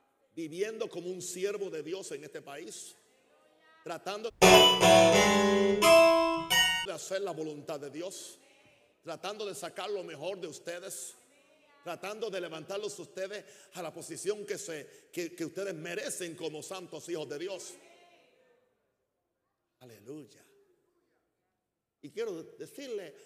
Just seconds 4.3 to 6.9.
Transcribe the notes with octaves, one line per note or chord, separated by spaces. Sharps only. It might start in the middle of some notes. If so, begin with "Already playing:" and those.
B1 F#2 F#3 A3 D4 D#6
B5
A2 F#3 B3
G2 G#3
E4 C6 D#6
F#5 A#5